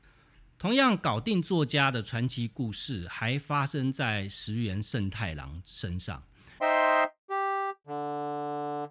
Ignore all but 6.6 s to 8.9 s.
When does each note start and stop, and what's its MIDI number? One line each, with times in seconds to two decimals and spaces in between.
6.61 7.04 63
6.61 7.04 72
6.61 7.04 75
6.61 7.04 76
6.61 7.04 79
6.61 7.04 84
7.30 7.70 67
7.87 8.84 50